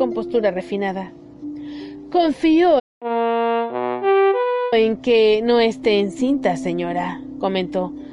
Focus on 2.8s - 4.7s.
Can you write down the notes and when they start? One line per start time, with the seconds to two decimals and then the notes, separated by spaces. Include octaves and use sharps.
3.03 A#3
3.70 B2
4.02 G4
4.34 B4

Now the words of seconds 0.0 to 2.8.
compostura refinada. Confío